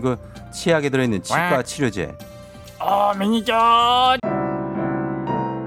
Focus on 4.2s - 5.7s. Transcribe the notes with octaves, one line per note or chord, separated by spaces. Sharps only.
C#2 B2 G3 C4 E4 E5
C#2 B2 G3 C4 E4
C2 C3 E3 A3 C4 A#5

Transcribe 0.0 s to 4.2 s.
그 치약에 들어있는 치과 와. 치료제. 어 매니저